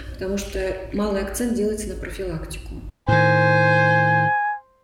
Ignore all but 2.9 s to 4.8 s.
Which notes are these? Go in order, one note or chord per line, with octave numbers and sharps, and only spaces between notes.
A2 D#3 C5 G#5